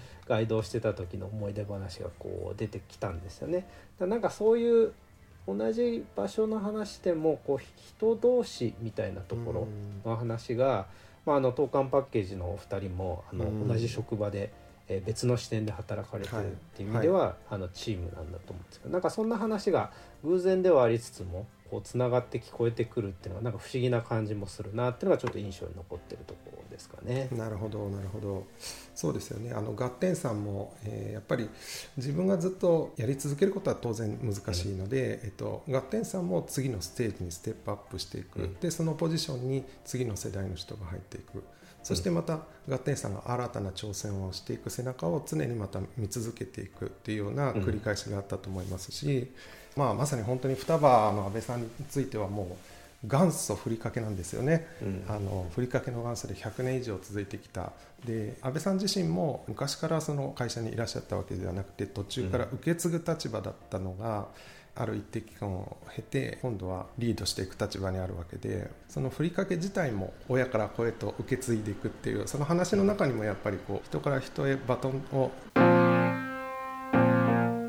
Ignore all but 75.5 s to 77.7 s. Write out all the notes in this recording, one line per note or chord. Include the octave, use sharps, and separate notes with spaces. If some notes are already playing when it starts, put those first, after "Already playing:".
A#2 F3 C4
A#2 F3 C4
A#3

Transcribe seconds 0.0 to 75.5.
ガイドをしてた時の思い出話がこう出てきたんですよね。だなんかそういう同じ場所の話でもこう人同士みたいなところの話が、まあ、あの投函パッケージのお二人もあの同じ職場で、え別の視点で働かれてるっていう意味では、はい、あのチームなんだと思うんですけどなんかそんな話が偶然ではありつつもこうつながって聞こえてくるっていうのがなんか不思議な感じもするなっていうのがちょっと印象に残ってるところですかね。なるほどなるほど。そうですよね。あのガッテンさんも、えー、やっぱり自分がずっとやり続けることは当然難しいので、うん、えっと、ガッテンさんも次のステージにステップアップしていく、うん、でそのポジションに次の世代の人が入っていく。そしてまたガッテンさんが新たな挑戦をしていく背中を常にまた見続けていくっていうような繰り返しがあったと思いますし、うん、まあ、まさに本当に双葉の安倍さんについてはも う元祖ふりかけなんですよね、うん、あのふりかけの元祖で100年以上続いてきた。で安倍さん自身も昔からその会社にいらっしゃったわけではなくて途中から受け継ぐ立場だったのが、ある一定期間を経て今度はリードしていく立場にあるわけでそのふりかけ自体も親から子へと受け継いでいくっていうその話の中にもやっぱりこう人から人へバトンを